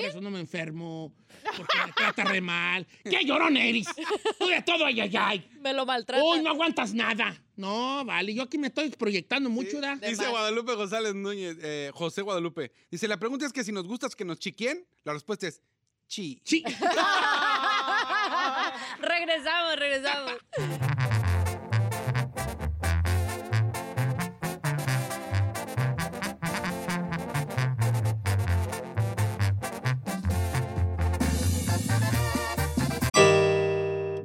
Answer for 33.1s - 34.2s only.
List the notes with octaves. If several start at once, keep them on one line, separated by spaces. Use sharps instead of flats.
G2 D#3 B5 D6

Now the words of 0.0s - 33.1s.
por eso no me enfermo. Porque me trata re mal. ¿Qué llorón eres? Tú de todo, ay, ay, ay. Me lo maltrata. Uy, no aguantas nada. No, vale, yo aquí me estoy proyectando mucho, ¿da? Dice Guadalupe González Núñez, eh, José Guadalupe. Dice, la pregunta es que si nos gusta que nos chiquien, la respuesta es chi. Sí. regresamos, regresamos.